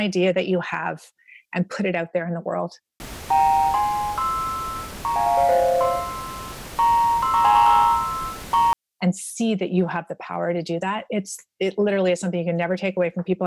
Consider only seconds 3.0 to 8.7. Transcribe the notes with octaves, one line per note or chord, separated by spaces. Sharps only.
G5 A#5
G#5 C6
C6 E6
A#5 C#6
F5 G#5
F5 G#5
C#5 F5
C5 E5
C#5 F5
C6 E6
A#5 C#6
C6 E6
A#5 C#6
G#5 C6
A#5 C#6
C6 E6
A#5 C#6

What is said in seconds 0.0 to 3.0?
idea that you have and put it out there in the world